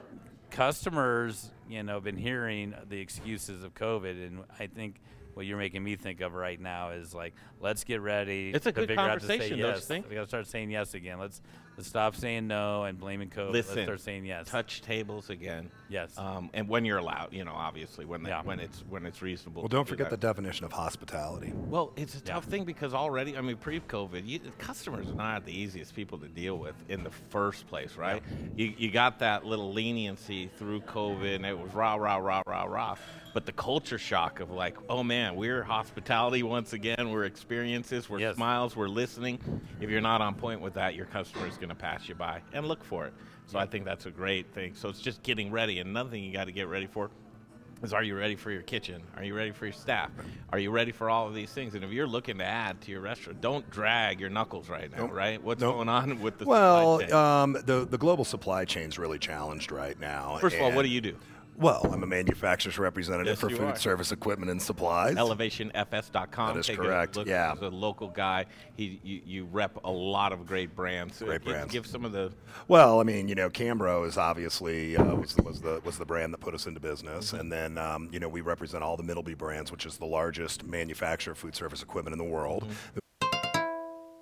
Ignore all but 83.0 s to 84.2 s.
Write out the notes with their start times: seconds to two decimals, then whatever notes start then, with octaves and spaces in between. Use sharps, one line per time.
83.21 C5
83.32 F5
83.43 F5
83.54 E4